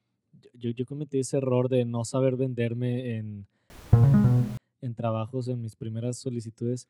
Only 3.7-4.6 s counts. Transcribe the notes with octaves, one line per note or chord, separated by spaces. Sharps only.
A#2
C#3
G#3
B2